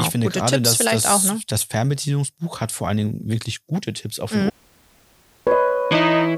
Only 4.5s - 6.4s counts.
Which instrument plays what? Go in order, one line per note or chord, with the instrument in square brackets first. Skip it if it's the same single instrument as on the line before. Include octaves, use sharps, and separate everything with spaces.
[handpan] B4 [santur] C#5 D#5
[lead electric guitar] E3 E4 [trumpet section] D#4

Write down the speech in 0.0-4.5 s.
Ich finde gute gerade, Tipps dass das, auch, ne? das Fernbeziehungsbuch hat vor allen Dingen wirklich gute Tipps auf den mhm.